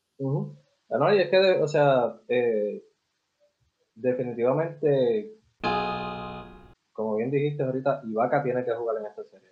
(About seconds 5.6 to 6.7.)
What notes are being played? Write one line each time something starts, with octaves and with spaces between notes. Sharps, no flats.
B1 F4 G#4